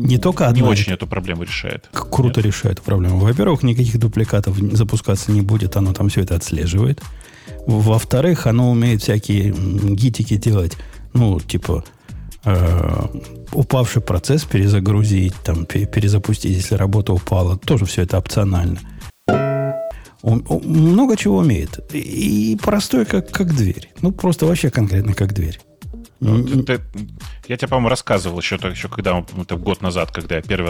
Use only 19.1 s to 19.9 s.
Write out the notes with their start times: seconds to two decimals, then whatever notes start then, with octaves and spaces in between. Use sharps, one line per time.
19.28 F5
19.33 C#3 E5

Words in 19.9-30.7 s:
Он, он много чего умеет. И простой, как, как дверь. Ну, просто вообще конкретно как дверь. Ну, ты, я тебе, по-моему, рассказывал еще, еще когда это год назад, когда я первый